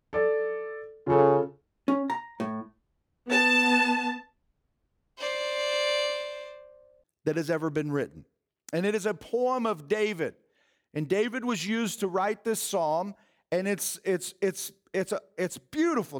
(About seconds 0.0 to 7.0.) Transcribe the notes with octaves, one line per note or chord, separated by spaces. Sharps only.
A4 D5
C#3 F4 A4
C#4
A#5
A2
B3 A5
C5 D5